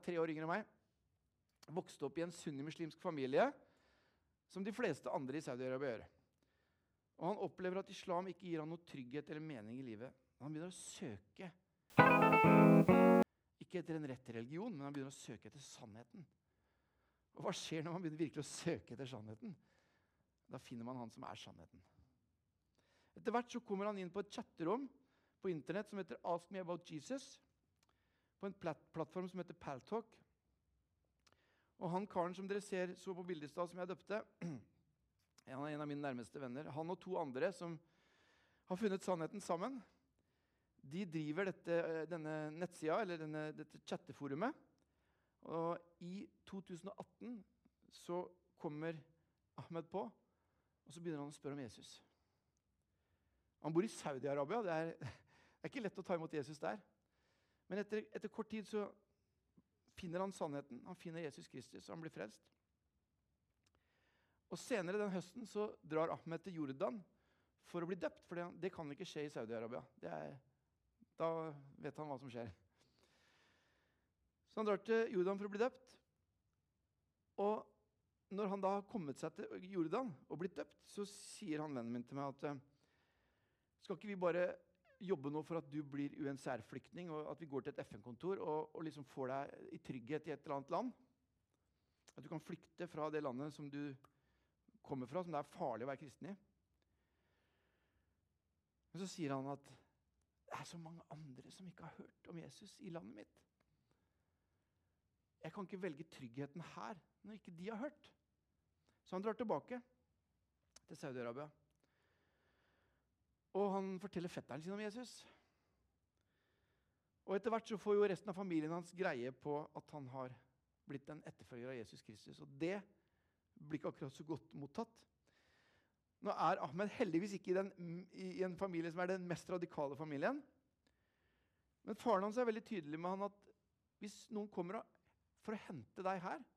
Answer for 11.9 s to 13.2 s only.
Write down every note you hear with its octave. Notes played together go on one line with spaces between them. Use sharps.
E3 G#3 C4 B4
C5
B4
A4
A4
E3 G#3 C4
F#3 A#3 C#4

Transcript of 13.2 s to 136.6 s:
ikke etter en rett religion, men han begynner å søke etter sannheten. Og hva skjer når man begynner virkelig å søke etter sannheten? Da finner man han som er sannheten. Etter hvert så kommer han inn på et chatterom på Internett som heter Ask Me About Jesus. På en plat plattform som heter Paltalk. Og han karen som dere ser så på bildet i stad, som jeg døpte, han er en av mine nærmeste venner. Han og to andre som har funnet sannheten sammen, de driver dette, denne nettsida, eller denne, dette chatteforumet. Og i 2018 så kommer Ahmed på, og så begynner han å spørre om Jesus. Han bor i Saudi-Arabia. Det, det, er ikke lett å ta imot Jesus der. Men etter, etter, kort tid så finner han sannheten. Han finner Jesus Kristus, og han blir frelst. Og Senere den høsten så drar Ahmed til Jordan for å bli døpt. For det, det kan ikke skje i Saudi-Arabia. Da vet han hva som skjer. Så han drar til Jordan for å bli døpt. Og når han da har kommet seg til Jordan og blitt døpt, så sier han vennen min til meg at eh, skal ikke vi bare jobbe nå for at du blir UNCR-flyktning, og at vi går til et FN-kontor og, og, liksom får deg i trygghet i et eller annet land? At du kan flykte fra det landet som du kommer fra, som det er farlig å være kristen i? Men så sier han at det er så mange andre som ikke har hørt om Jesus i landet mitt. Jeg kan ikke velge tryggheten her når ikke de har hørt. Så han drar tilbake til Saudi-Arabia. Og han forteller fetteren sin om Jesus. Og Etter hvert så får jo resten av familien hans greie på at han har blitt en etterfølger av Jesus Kristus. Og det blir ikke akkurat så godt mottatt. Nå er Ahmed heldigvis ikke i, den, i, en familie som er den mest radikale familien. Men faren hans er veldig tydelig med han at hvis noen kommer for å hente deg her